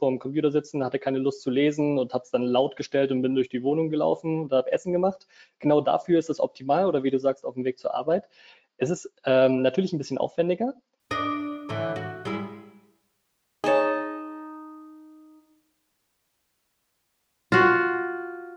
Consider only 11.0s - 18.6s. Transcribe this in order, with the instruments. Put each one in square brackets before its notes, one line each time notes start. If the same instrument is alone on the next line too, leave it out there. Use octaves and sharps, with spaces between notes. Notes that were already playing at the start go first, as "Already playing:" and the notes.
[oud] D4 D#5
A2 D3 E3
F#4
G3 G#3 E4
[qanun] D#4 D#5 A5 [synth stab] G#4 C#5
[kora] F4 F#4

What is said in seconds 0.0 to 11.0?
vor dem Computer sitzen, hatte keine Lust zu lesen und habe es dann laut gestellt und bin durch die Wohnung gelaufen und habe Essen gemacht. Genau dafür ist es optimal oder wie du sagst, auf dem Weg zur Arbeit. Es ist ähm, natürlich ein bisschen aufwendiger,